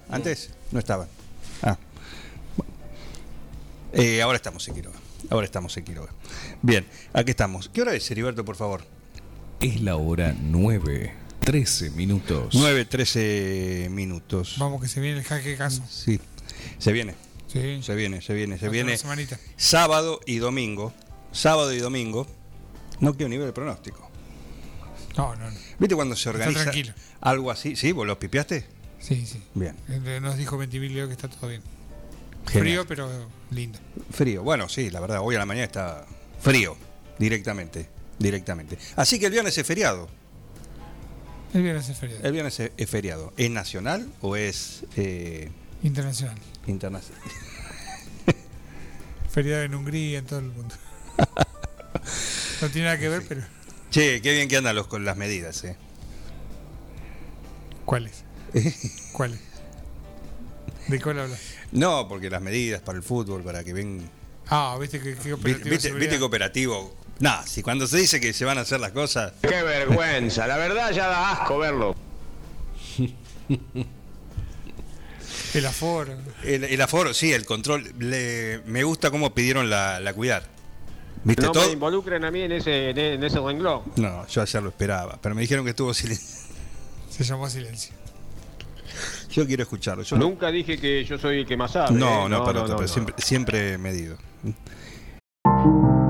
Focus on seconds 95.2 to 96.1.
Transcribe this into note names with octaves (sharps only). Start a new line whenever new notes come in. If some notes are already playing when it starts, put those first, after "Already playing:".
C2 A5 C6
D#3
C3